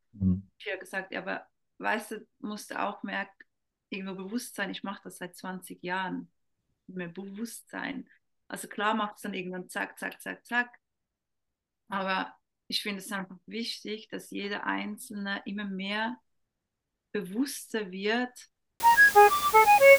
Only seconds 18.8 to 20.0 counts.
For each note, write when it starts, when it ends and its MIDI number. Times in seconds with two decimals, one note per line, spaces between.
18.82 18.92 82
18.96 19.08 92
19.15 19.26 68
19.30 19.47 86
19.52 19.63 69
19.65 19.76 80
19.79 19.93 73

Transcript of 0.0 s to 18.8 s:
Mhm. Ich habe gesagt, ja, aber weißt du, musst du auch merken, irgendwo Bewusstsein, ich mache das seit 20 Jahren, mehr Bewusstsein. Also klar macht es dann irgendwann zack, zack, zack, zack. Aber ich finde es einfach wichtig, dass jeder Einzelne immer mehr bewusster wird,